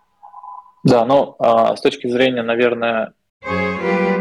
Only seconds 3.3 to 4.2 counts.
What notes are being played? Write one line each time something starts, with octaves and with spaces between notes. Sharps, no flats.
F#2 G#4 C5 C#5
F#3 G3 A#3 F4 G4 B4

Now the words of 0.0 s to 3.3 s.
Да, ну а, с точки зрения, наверное,